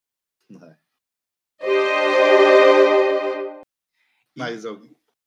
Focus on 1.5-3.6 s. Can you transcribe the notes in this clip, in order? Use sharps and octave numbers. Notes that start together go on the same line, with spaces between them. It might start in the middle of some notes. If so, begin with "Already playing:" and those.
D4 G4 C5 D#5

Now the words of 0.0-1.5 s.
É.